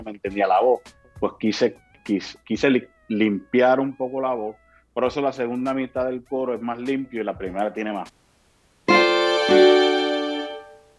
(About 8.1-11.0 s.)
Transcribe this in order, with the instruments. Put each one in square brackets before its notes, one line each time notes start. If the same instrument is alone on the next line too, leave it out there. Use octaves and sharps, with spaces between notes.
[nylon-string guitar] F4 C5 [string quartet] A4 D5 G5
[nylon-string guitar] D4 F#4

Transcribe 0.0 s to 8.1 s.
me entendía la voz, pues quise, quise, quise li- limpiar un poco la voz por eso la segunda mitad del coro es más limpio y la primera tiene más